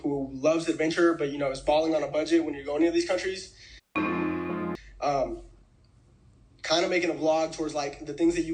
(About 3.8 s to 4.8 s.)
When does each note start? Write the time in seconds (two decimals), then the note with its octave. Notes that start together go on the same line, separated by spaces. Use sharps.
3.95 F2 F3 G#3 D#4 F4
4.49 F2 F3 G#3 F4